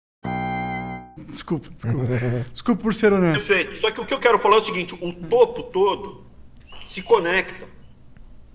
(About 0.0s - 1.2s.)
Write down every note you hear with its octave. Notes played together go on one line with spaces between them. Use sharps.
B1 G5 C7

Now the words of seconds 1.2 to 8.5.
Desculpa, desculpa. desculpa por ser honesto. Perfeito. Só que o que eu quero falar é o seguinte: o topo todo se conecta.